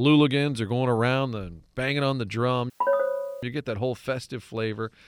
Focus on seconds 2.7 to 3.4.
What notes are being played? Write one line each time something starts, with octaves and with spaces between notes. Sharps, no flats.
B5
C#5
D#6
C5